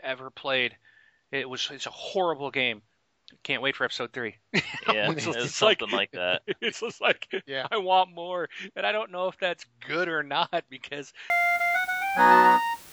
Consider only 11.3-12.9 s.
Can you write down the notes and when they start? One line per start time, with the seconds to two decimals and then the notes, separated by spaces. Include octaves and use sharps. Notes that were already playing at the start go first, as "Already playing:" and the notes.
Already playing: F5
11.60 F5
11.74 F#5
11.88 F#5
12.01 G5
12.16 F#3 B3 D#4 F#4 G#5
12.31 A5
12.44 A#5